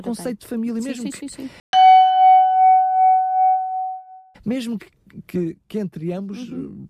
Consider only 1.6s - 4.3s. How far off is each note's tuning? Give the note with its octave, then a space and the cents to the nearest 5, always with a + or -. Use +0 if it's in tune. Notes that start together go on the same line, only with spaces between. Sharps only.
F#5 +25